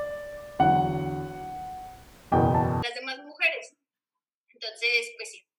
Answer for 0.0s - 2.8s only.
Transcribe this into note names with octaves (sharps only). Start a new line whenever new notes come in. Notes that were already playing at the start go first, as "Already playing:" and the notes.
Already playing: D5
E2 D3 F#3 F#5
F#1 E2 B2 G5
A5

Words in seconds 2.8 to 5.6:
las demás mujeres. Entonces, pues sí,